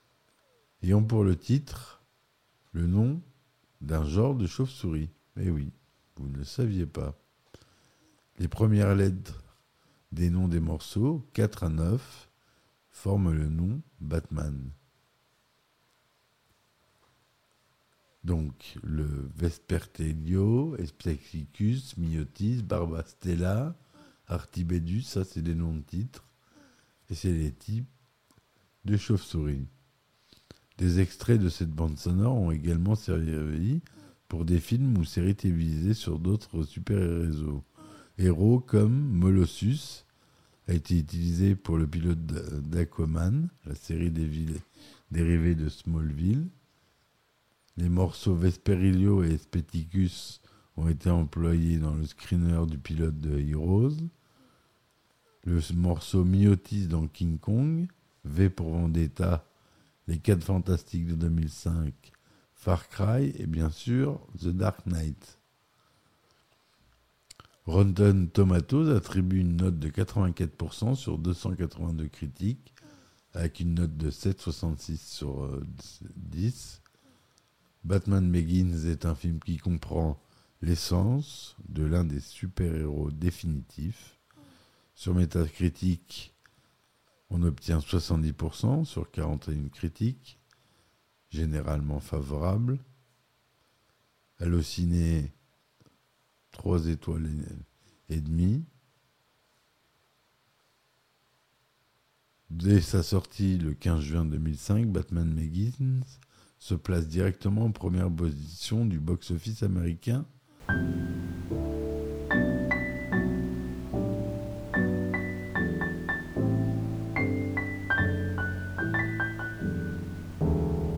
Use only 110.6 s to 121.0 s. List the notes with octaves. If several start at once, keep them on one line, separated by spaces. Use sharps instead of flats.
F#1 E2 C3 F#3 G6
D2 D3 A3 E4
C2 B2 F#3 B3 D4 A6
B6
C2 B2 F#3 A6
B1 A2 G3 D4
G2 F#3 B3 D4 A6
B6
E2 D3 F#3 A6
A6
A6
A1 A2 G3 C4 E4
G2 D3 G3 C4 C7
B6
G6
F#1 F#2 D3 A6
F#6
A2 E3 G3 G6
A6
B6
G6
F#6
F#1 E2 D3 G3
E1 D2 D3 G3 B3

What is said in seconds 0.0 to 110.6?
et ont pour le titre le nom d'un genre de chauve-souris. Eh oui, vous ne le saviez pas. Les premières lettres des noms des morceaux, 4 à 9, forment le nom Batman. Donc le Vespertelio, Espexicus, Myotis, Barbastella, Artibedus, ça c'est des noms de titres. Et c'est les types de chauves-souris. Des extraits de cette bande sonore ont également servi pour des films ou séries télévisées sur d'autres super-héros. Héros comme Molossus a été utilisé pour le pilote d'Aquaman, la série des villes dérivée de Smallville. Les morceaux Vesperilio et Speticus ont été employés dans le screener du pilote de Heroes. Le morceau Myotis dans King Kong, V pour Vendetta, Les 4 Fantastiques de 2005, Far Cry et bien sûr The Dark Knight. Rotten Tomatoes attribue une note de 84% sur 282 critiques, avec une note de 7,66 sur euh, 10. Batman Begins est un film qui comprend l'essence de l'un des super-héros définitifs. Sur Metacritic, on obtient 70% sur 41 critiques, généralement favorables. Allociné, 3 étoiles et, demie. Dès sa sortie le 15 juin 2005, Batman Begins se place directement en première position du box-office américain